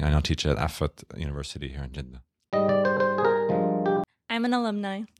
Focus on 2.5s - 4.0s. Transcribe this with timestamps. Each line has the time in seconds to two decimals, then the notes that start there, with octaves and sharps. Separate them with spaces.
2.53 G#2 G3 D#5
2.69 D5
2.85 C5
3.00 C5
3.18 G#4
3.25 A#4
3.49 G2 F3 G#3
3.86 G4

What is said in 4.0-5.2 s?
I'm an alumni.